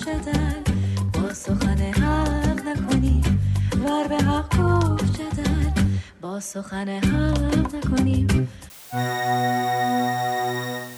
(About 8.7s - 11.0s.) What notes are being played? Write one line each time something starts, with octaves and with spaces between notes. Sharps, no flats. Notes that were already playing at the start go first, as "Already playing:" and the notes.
B2 F#5 A#6